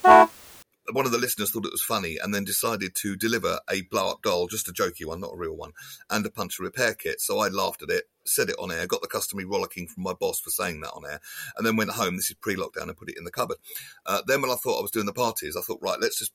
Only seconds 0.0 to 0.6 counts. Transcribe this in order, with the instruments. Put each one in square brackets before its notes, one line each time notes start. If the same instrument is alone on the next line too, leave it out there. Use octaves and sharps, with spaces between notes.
[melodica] F#4
A3
E4